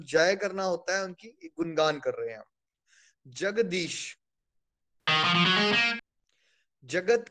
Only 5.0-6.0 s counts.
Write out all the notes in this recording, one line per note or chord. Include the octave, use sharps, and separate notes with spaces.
D#3
F3
F3
F#3
G#3
A#3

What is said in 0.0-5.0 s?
जय करना होता है, उनकी गुणगान कर रहे हैं हम। जगदीश,